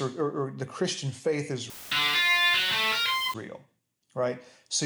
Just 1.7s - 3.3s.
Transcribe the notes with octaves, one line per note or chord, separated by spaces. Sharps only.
D3
F4
F#3
A3
A#4
C6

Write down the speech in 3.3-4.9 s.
real, right? So